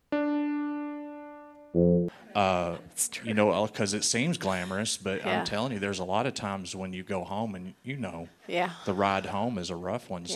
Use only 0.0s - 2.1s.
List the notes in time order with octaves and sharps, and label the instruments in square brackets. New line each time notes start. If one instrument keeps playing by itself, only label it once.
[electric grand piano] D4
[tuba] F2